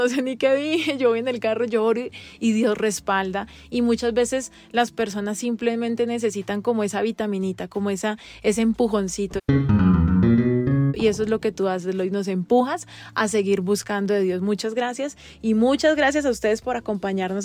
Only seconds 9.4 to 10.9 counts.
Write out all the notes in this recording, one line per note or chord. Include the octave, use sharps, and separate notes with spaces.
C#3
G#2
F#2
E2
F#2
A#2
B2
C#3